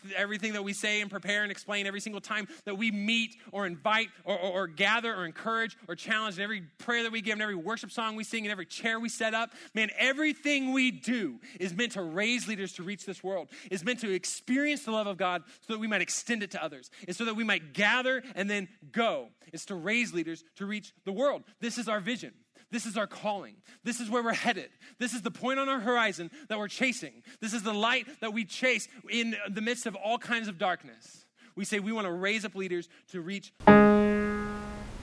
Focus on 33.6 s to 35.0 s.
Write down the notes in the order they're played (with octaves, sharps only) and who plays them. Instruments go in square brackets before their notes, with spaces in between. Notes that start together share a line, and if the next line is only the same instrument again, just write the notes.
[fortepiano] G#3